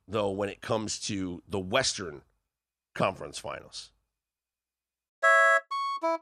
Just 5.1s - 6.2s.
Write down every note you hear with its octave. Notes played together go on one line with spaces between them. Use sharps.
C#5 E5
C#6
E4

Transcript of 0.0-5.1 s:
though, when it comes to the Western Conference Finals.